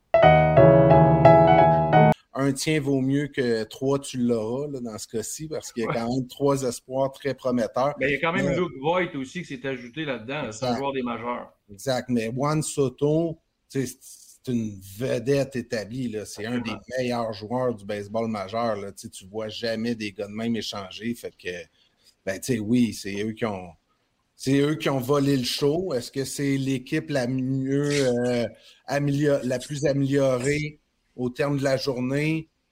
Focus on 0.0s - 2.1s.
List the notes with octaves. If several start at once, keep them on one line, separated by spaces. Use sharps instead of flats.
E5
D#2 D#5 F#5
C#3 E3 C#5 E5
D#2 E5 G#5
C#3 E3 E5 G#5
F#5
D#2 E5 G#5
D#3 A3 D#5 F#5